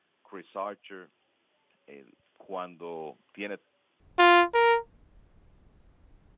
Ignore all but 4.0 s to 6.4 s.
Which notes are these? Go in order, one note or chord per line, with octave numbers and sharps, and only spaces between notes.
F4
A#4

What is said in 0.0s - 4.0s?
Chris Archer, cuando tiene